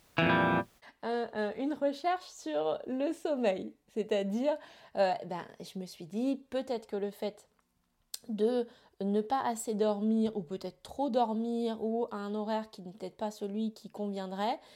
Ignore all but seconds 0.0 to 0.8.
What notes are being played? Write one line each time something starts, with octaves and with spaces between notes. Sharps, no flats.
F2 A#2 E3 G3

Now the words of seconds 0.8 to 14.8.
une recherche sur le sommeil. C'est-à-dire, ben, je me suis dit, peut-être que le fait de ne pas assez dormir ou peut-être trop dormir ou à un horaire qui n'est peut-être pas celui qui conviendrait,